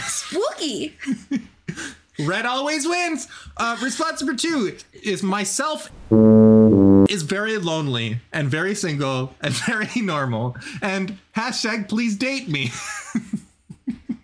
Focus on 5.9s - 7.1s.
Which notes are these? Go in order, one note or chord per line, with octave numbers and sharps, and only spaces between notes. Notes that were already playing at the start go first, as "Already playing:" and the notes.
A2
G2